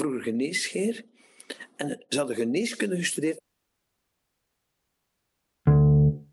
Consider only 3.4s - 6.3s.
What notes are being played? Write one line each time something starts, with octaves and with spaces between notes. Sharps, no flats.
D2